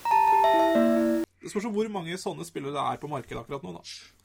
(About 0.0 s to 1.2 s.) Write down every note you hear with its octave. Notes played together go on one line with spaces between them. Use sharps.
A#5
G4 A5
A5
G4
E5
E4
E5
A#3 D5
E4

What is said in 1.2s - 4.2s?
Det spørs hvor mange sånne spillere det er på markedet akkurat nå, da.